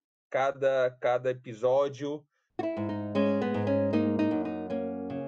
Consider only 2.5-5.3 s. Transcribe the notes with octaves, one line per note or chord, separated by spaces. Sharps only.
F#4
E4
G#2
D#4
G#3 C#4
B3
G#2
C#4
A#3 D#4
D#4
F#2
D#4
A#3 C#4
C#3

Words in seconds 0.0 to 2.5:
cada, cada episódio